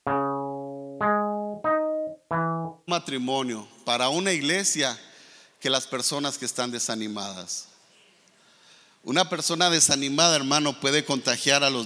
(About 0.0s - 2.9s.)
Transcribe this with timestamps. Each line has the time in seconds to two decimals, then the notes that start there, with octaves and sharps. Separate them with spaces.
0.07 C#3
1.01 G#3
1.64 D#4
2.31 E3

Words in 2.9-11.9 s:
matrimonio, para una iglesia que las personas que están desanimadas. Una persona desanimada, hermano, puede contagiar a los